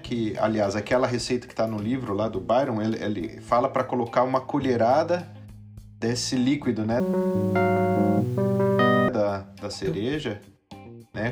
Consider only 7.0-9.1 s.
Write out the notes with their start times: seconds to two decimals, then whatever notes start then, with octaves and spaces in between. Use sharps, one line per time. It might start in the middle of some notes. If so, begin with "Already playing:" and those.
Already playing: F#3 G3
7.13 F#3
7.35 G#2
7.55 F#3 F5
7.77 F#3
7.97 G#2
8.18 B2
8.38 G3
8.59 G3
8.79 B3 D#5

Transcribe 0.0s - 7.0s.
Que, aliás, aquela receita que está no livro lá do Byron, ele, ele fala para colocar uma colherada desse líquido, né?